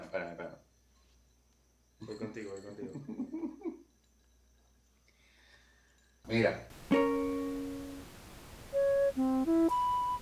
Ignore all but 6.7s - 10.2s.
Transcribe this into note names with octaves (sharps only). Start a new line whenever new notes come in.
C#4 A#4 C#5
C#5
C4
E4
B5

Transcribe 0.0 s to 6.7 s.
espérame, espérame. Voy contigo, voy contigo. Mira,